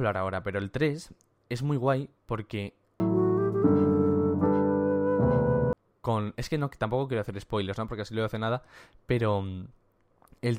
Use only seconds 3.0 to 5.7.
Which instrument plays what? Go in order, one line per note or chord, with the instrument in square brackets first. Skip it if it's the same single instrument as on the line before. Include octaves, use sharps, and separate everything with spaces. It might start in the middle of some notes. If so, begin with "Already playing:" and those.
Already playing: [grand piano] A1 A2 F#3 A3 E4
[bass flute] F#4
G4
G4
[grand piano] F#1 F#2 D3 G3 [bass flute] A4
[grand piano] D3 G3 D4 A4 [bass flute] B4
[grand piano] E1 D2 C3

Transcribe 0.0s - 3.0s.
a hablar ahora, pero el 3 es muy guay porque